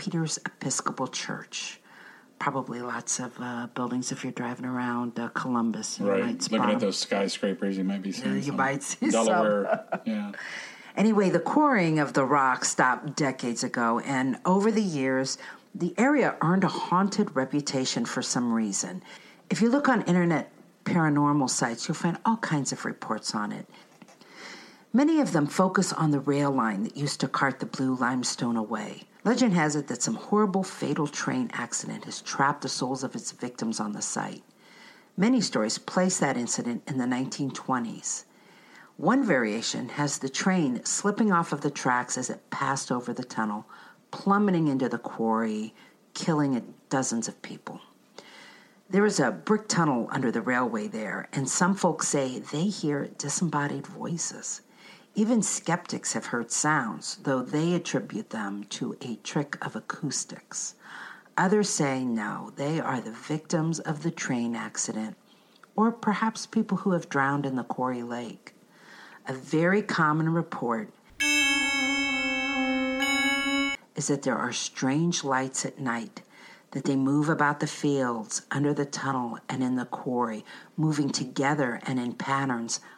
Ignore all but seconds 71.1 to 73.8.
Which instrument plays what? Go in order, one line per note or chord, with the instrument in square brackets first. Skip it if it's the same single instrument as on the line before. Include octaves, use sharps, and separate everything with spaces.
[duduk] D4 [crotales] G#6 C#7 E7 G7
[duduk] C#4
C4
C#4
C4
C#4
C4
C#4
C4
[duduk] C#4 [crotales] G#6 C#7 F#7
[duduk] C#4
C#4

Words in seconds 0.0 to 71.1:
Peter's Episcopal Church. Probably lots of uh, buildings if you're driving around uh, Columbus. You Right. Looking at those skyscrapers, you might be seeing you some might see some. Delaware. yeah. Anyway, the quarrying of the rock stopped decades ago, and over the years, the area earned a haunted reputation for some reason. If you look on internet paranormal sites, you'll find all kinds of reports on it. Many of them focus on the rail line that used to cart the blue limestone away. Legend has it that some horrible fatal train accident has trapped the souls of its victims on the site. Many stories place that incident in the 1920s. One variation has the train slipping off of the tracks as it passed over the tunnel, plummeting into the quarry, killing dozens of people. There is a brick tunnel under the railway there, and some folks say they hear disembodied voices. Even skeptics have heard sounds, though they attribute them to a trick of acoustics. Others say no, they are the victims of the train accident, or perhaps people who have drowned in the quarry lake. A very common report